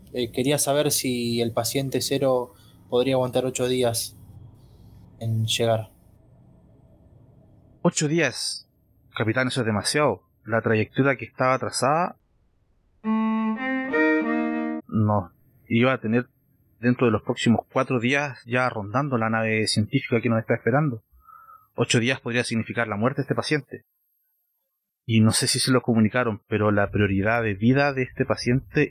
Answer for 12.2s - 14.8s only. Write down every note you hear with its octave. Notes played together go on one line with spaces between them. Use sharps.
A3
C4
D#4 A#4
A#3 D#4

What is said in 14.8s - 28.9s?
nos iba a tener dentro de los próximos cuatro días ya rondando la nave científica que nos está esperando. Ocho días podría significar la muerte de este paciente. Y no sé si se lo comunicaron, pero la prioridad de vida de este paciente